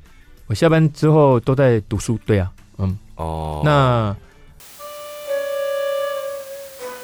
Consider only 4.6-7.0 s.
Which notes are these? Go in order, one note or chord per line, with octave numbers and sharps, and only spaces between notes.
D5
C#5
B4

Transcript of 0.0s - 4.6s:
我下班之后都在读书，对啊，嗯哦，那。